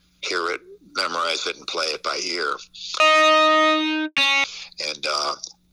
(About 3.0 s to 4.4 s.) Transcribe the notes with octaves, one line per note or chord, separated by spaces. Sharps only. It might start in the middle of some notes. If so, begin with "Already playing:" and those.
Already playing: D#4 D#5
C#4